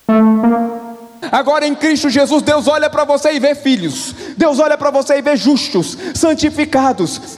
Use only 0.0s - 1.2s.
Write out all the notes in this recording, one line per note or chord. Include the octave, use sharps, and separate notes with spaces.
A3
A#3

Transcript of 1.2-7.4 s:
Agora em Cristo Jesus, Deus olha para você e vê filhos. Deus olha para você e vê justos, santificados.